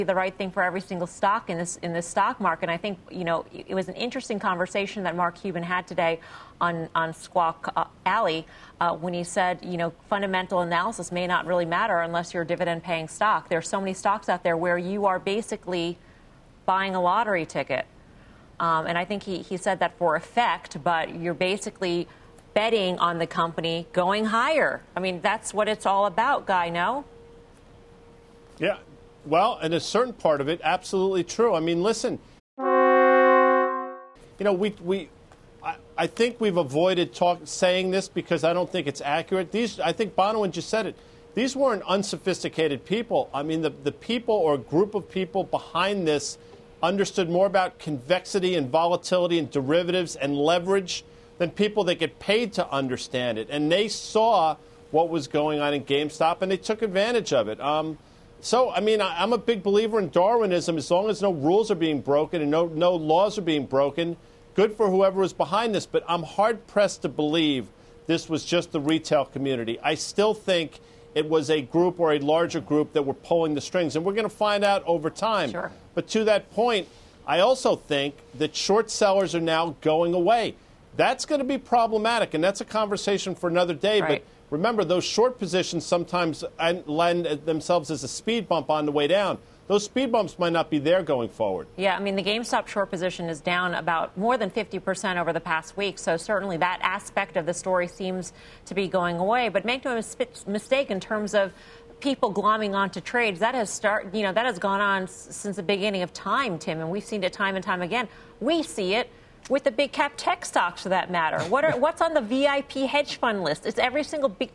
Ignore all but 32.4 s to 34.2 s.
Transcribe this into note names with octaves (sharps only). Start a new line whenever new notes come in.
C4 F#4 C5